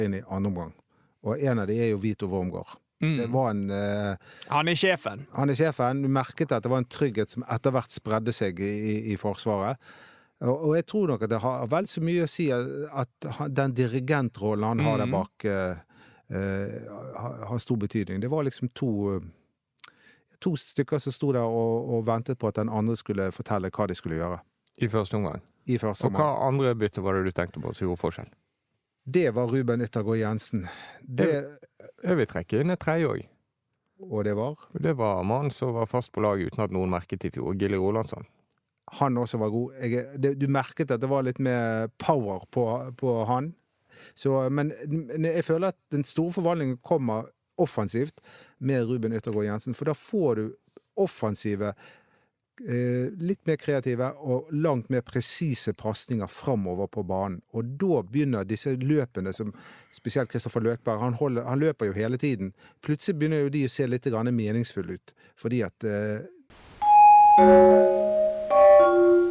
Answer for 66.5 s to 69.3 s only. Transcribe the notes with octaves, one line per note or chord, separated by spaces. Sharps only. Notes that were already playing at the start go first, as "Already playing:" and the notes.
G#5
G#3 F#4 C#5
D#5
D5 G5 C#6
F4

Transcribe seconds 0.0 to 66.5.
inn i andre omgang. Og en av de er jo Vito Wormgård. Det var en eh, Han er sjefen. Han er sjefen. Du merket at det var en trygghet som etter hvert spredde seg i, i, i Forsvaret. Og, og jeg tror nok at det har vel så mye å si at at den dirigentrollen han har der bak, eh, eh, har, har stor betydning. Det var liksom to eh, To stykker som sto der og, og ventet på at den andre skulle fortelle hva de skulle gjøre. I første omgang. I første omgang. Og hva andre bytte var det du tenkte på som gjorde forskjell? Det var Ruben Yttergård Jensen. Det, Jeg vil trekke inn et tredje òg. og det var Det var mannen som var fast på laget uten at noen merket i fjor. Gilly Rolandsson. han også var god. Jeg, det, du merket at det var litt mer power på, på han. Så, men, jeg føler at den store forvandlingen kommer offensivt med Ruben Yttergård Jensen. For da får du offensive, litt mer kreative og langt mer presise pasninger framover på banen. Og da begynner disse løpene som spesielt Kristoffer Løkberg han, holder, han løper jo hele tiden. Plutselig begynner jo de å se litt meningsfulle ut, fordi at eh,